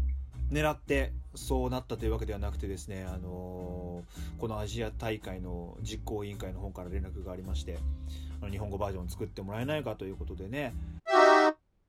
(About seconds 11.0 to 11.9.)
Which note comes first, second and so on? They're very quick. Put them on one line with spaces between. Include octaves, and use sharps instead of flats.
E5 G4 F#4 D#4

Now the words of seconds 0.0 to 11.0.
狙ってそうなったというわけではなくてですね、あのこのアジア大会の実行委員会の方から連絡がありましてあの日本語バージョンを作ってもらえないかということでね